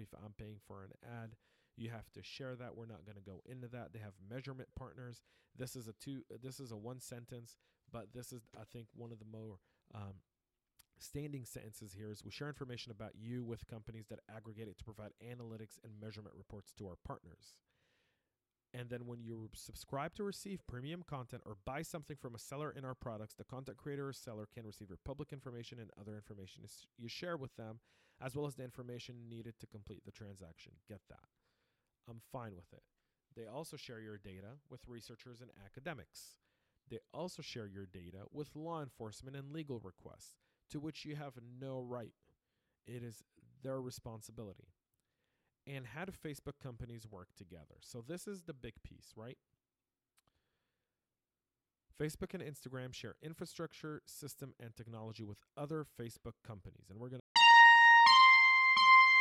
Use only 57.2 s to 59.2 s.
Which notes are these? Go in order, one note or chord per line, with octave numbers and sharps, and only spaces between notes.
A#5
C6
C6